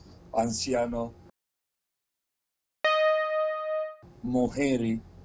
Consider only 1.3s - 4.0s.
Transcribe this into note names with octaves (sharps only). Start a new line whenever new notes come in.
D#5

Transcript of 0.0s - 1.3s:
ancianos,